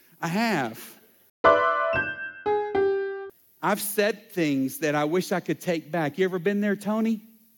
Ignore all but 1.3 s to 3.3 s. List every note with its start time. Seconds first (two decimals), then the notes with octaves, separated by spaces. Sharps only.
1.44 B4 D5 E5 C6 D6 F#6
1.93 G6 E7
2.46 G#4
2.75 G4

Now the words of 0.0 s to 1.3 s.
I have.